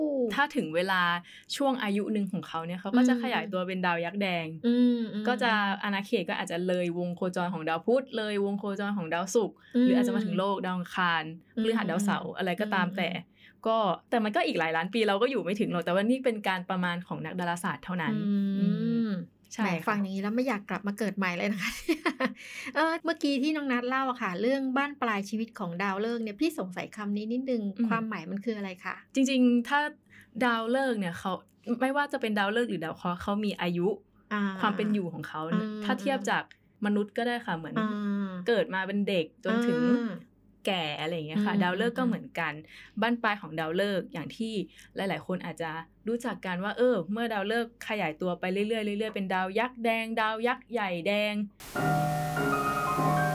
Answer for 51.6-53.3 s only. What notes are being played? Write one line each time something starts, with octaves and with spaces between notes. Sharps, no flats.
C2 C3 D#3 F6
C#2 C#3 F6
D#6
F6
D#6
C6
C2 C3 D#3
C#6
G6